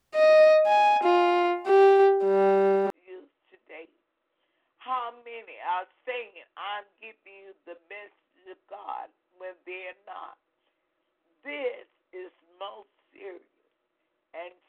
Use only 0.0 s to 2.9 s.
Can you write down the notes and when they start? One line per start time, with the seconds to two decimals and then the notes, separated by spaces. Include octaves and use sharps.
0.15 D#5
0.67 G#5
1.03 F4
1.66 G4
2.25 G3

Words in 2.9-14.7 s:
is today. How many are saying, I'm giving you the message of God when they're not? This is most serious and